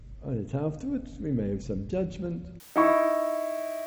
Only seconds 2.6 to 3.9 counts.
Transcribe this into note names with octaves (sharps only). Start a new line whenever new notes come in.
D#4 E4 C#6